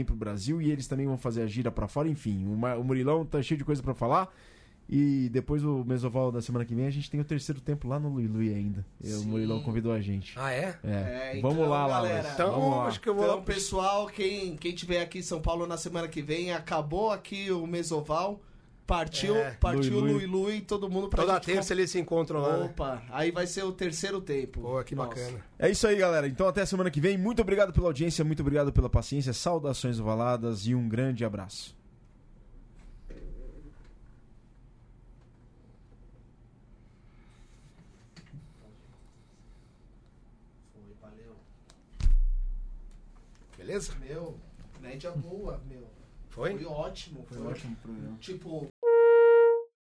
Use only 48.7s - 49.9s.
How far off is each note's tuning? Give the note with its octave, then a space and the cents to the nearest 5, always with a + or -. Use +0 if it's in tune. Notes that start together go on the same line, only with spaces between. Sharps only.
A#4 +0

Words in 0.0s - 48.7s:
pro Brasil e eles também vão fazer a gira pra fora. Enfim, o, Murilão tá cheio de coisa pra falar. E depois do Mesoval da semana que vem, a gente tem o terceiro tempo lá no Lui Lui ainda. E o Sim. Murilão convidou a gente. Ah, é? É, É, então, vamos lá, galera. Lalas. Então, vamos lá. acho que eu vou. Então, pessoal, quem, quem tiver aqui em São Paulo na semana que vem, acabou aqui o Mesoval. Partiu, É, partiu Lui Lui Lui. Lui, todo mundo pra Toda gente terça eles se encontram lá. né? Opa, aí vai ser o terceiro tempo. Pô, que Nossa. bacana. É isso aí, galera. Então até semana que vem. Muito obrigado pela audiência, muito obrigado pela paciência. Saudações ovaladas e um grande abraço. Foi, valeu. Beleza? Meu, média boa, meu. Foi? Foi ótimo. Foi, ótimo programa. Tipo,